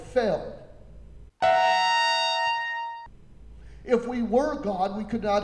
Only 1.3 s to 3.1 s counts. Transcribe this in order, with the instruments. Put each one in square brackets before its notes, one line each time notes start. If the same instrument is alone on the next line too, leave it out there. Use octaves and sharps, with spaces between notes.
[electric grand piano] E5 F#5 [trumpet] A#5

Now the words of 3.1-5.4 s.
If we were God, we could not